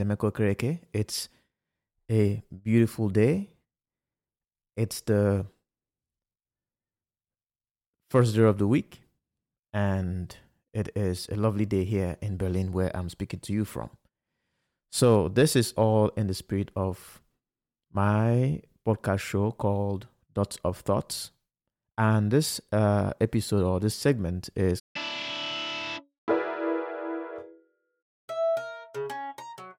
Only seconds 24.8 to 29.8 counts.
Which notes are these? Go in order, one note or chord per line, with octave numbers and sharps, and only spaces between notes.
D4 E4
E4 F#4 G#4 A#4 B4 D5
E5
A#4
C#3
C#4
A#5
F#3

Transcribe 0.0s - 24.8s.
Emeka Okereke. It's a beautiful day. It's the first day of the week, and it is a lovely day here in Berlin where I'm speaking to you from. So, this is all in the spirit of my podcast show called Dots of Thoughts. And this uh, episode or this segment is